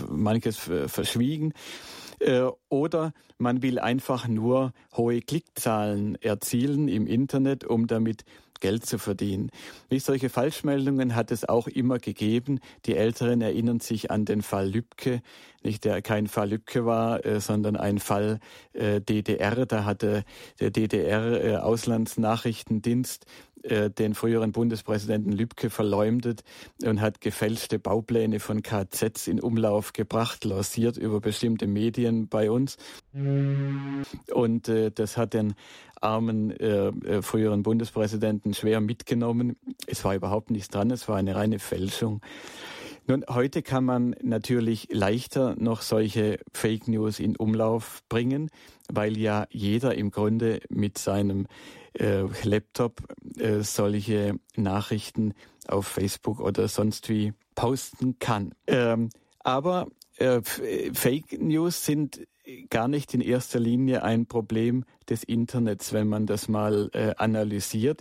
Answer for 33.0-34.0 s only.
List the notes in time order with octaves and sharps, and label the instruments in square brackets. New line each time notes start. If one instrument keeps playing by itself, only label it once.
[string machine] C#3